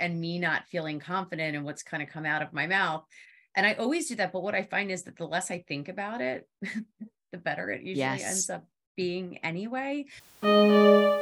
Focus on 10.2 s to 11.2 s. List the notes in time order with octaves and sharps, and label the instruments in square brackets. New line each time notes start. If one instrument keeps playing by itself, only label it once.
[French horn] G#3 [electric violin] D#5
[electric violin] D5